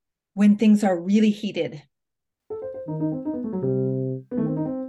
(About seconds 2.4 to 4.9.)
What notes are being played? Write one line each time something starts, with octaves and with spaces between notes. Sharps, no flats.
A4
C5
C5
D#3 D#4
D#4
C4
D#4
B3
A3
F#3
C3 G3
B3
D#3 A3
C4
D#4
C4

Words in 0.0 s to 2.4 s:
when things are really heated.